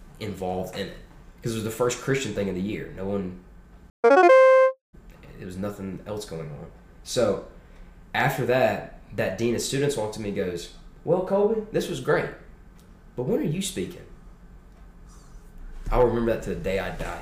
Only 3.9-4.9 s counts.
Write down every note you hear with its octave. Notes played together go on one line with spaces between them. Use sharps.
A#3
C#4
F#4
F4
C5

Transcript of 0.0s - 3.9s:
involved in it because it was the first Christian thing of the year. No one,